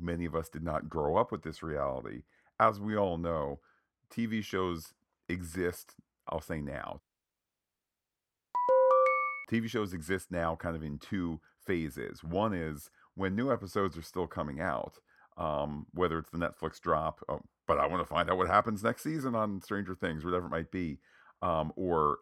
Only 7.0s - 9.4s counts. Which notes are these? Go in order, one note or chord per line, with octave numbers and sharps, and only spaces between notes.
B5
C5
D6
C#7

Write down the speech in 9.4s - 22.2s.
tv shows exist now kind of in two phases. One is when new episodes are still coming out um, whether it's the netflix drop oh, but i want to find out what happens next season on stranger things whatever it might be um, or